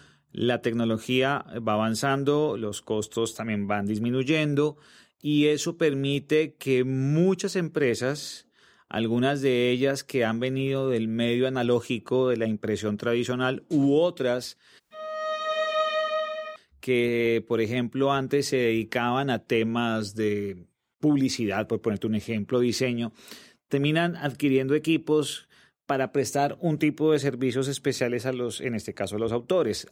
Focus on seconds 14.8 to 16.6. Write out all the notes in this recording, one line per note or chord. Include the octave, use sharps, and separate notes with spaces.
D#5